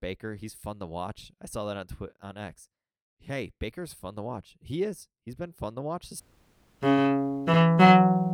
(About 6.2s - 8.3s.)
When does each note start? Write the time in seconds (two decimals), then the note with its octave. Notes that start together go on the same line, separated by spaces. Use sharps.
6.83 C#3
7.47 E3
7.79 F#3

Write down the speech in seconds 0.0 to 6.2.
Baker. He's fun to watch. I saw that on Twi- on X hey, Baker's fun to watch. He is. He's been fun to watch this